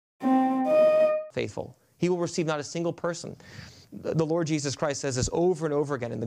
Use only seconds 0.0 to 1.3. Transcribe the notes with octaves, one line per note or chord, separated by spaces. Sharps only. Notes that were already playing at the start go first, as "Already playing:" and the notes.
C4
D#5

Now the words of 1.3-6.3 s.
faithful. He will receive not a single person. the Lord Jesus Christ says this over and over again in the